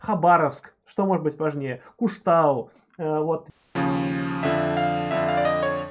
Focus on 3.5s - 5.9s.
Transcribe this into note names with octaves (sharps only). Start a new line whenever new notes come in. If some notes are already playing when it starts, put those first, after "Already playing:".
D#2 C#3 F3
F2 D3 F3 E5
F5
F2 D3 F3 E5
F5
D5
D#5
C#5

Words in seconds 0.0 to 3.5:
Хабаровск, что может быть важнее? Куштау, э, вот